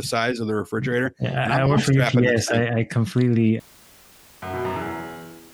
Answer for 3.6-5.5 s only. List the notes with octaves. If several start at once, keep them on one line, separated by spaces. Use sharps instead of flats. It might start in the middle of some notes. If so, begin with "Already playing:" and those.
F#2
B2
F#2
E2